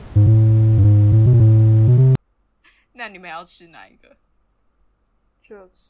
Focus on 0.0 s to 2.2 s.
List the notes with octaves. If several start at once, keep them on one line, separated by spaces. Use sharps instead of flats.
G#2
A2
G2
G#2
A2
B2
A#2
A2
B2
C3